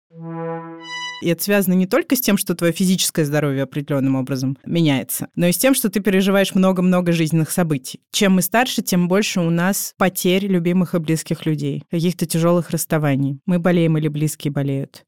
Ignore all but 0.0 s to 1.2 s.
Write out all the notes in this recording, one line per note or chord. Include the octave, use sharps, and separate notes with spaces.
E3
B5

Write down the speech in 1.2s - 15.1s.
И это связано не только с тем, что твое физическое физическое здоровье определенным образом меняется, но и с тем, что ты переживаешь много-много жизненных событий. Чем мы старше, тем больше у нас потерь любимых и близких людей, каких-то тяжелых расставаний. Мы болеем или близкие болеют.